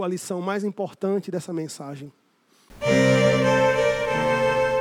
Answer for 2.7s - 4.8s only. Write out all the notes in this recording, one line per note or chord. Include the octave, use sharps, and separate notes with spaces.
C3 G3 C4 A#4 D5
A4 C5
A#4 D5
C3 D#3 A#3 A4 C5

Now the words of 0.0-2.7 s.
à lição mais importante dessa mensagem.